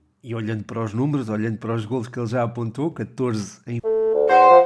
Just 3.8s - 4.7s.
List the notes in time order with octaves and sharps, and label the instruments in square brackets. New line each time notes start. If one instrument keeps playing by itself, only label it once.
[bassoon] A3
D2
[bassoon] E2 [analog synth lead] C5 [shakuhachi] F#5
[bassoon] F3